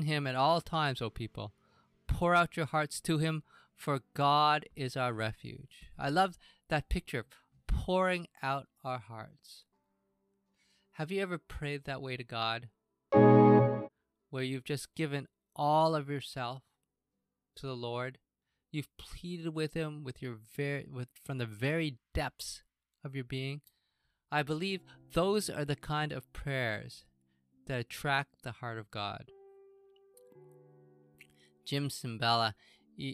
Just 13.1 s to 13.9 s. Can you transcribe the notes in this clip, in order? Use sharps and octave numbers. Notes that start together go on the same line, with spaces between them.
B2 G#3 D#4 G#4 C#5